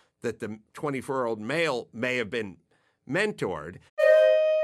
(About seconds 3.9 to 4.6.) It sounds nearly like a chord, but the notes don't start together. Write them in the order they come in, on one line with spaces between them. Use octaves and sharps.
D5 D#5 C5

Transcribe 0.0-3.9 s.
that the 24 year old male may have been mentored.